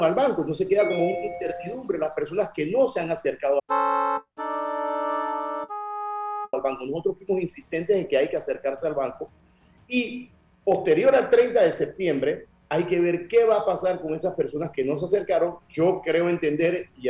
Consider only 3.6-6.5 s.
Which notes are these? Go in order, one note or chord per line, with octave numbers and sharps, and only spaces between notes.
C#4 A4 C5
D4 D#4 A4 D5
G#4